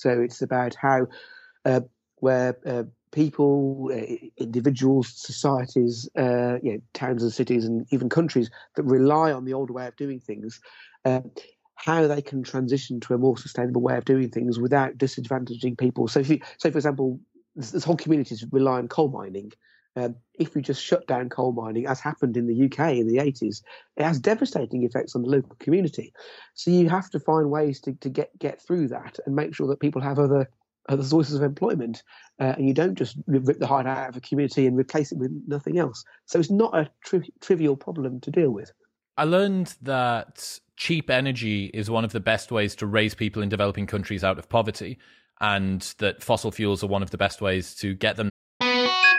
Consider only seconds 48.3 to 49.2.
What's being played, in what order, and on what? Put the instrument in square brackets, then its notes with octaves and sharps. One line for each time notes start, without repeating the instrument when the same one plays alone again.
[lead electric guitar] B3
F#4
[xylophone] G#6 D#7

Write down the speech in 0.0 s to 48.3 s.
So it's about how, uh, where uh, people, uh, individuals, societies, uh, you know, towns and cities, and even countries that rely on the old way of doing things uh, how they can transition to a more sustainable way of doing things without disadvantaging people. So, if you, so for example, this, this whole communities rely on coal mining, Um, if we just shut down coal mining, as happened in the UK in the 80s, it has devastating effects on the local community. So you have to find ways to, to get, get through that and make sure that people have other other sources of employment, uh, and you don't just rip the heart out of a community and replace it with nothing else. So it's not a tri- trivial problem to deal with. I learned that cheap energy is one of the best ways to raise people in developing countries out of poverty and that fossil fuels are one of the best ways to get them